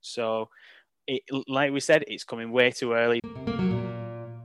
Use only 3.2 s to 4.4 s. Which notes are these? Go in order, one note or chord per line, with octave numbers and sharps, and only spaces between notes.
A#3
C3
A#3
F#3
A#2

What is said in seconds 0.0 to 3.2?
So, it, like we said, it's coming way too early.